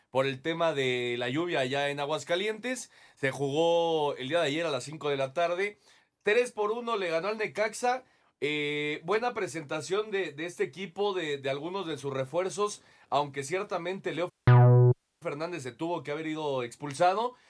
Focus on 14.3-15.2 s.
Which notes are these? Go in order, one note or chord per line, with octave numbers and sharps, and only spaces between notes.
B2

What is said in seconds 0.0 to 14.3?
por el tema de la lluvia allá en Aguascalientes. Se jugó el día de ayer a las 5 de la tarde. 3 por 1 le ganó al Necaxa. Eh, buena presentación de, este equipo, de, de algunos de sus refuerzos, aunque ciertamente Leo